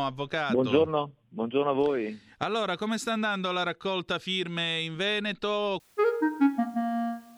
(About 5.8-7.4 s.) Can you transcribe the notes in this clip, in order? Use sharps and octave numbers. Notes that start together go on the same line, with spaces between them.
G#4
A#4
D#4
C#4
A#3
A#3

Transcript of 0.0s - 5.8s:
avvocato. Buongiorno, buongiorno a voi. Allora, come sta andando la raccolta firme in Veneto?